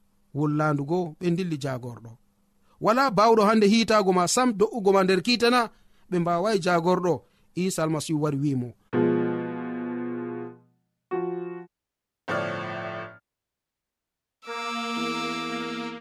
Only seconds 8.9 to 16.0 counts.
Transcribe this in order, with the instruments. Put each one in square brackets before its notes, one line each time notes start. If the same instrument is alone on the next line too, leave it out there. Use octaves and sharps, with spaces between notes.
[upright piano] B2 F3 G#3
F3 F#4
G1 A2 F3 C#5 D5 F6
[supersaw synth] A#3 [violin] D6 E6
[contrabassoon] E2
[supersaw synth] A#3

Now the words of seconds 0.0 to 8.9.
wullandugo ɓe dilli jagorɗo wala bawɗo hande hitago ma sam do'ugo ma nder kitana ɓe mbawai jagorɗo isa almasihu wari wimo